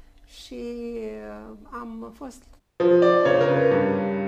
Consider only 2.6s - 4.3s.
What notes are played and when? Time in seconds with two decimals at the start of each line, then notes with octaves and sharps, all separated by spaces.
2.80 F3
3.02 D5
3.25 C#3 C#5
3.41 A#4
3.49 B4
3.71 G2